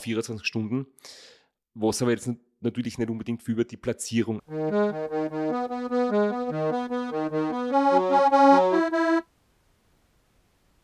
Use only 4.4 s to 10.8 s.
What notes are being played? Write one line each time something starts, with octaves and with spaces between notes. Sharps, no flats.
D#3
G#3
D#3
D#3
D#3
B3
B3
B3
G#3
B3
D#3
B3
B3
D#3
D#3
B3
C#4
F#3
C#4
C#4
F#3
E4
E4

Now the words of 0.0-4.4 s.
24 Stunden, was aber jetzt natürlich nicht unbedingt für über die Platzierung